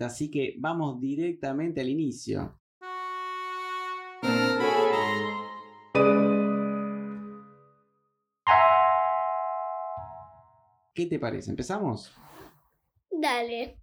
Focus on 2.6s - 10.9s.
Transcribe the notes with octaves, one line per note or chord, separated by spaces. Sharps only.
F#4
A#2 C4 D4 A#4 A5
F#4 G#4 A4 C#5 G#5 B5
G#2 A#5 C6
C#3 G#3 B4 D5 D#6 D#7
E5 F#5 G#5 A#5 C6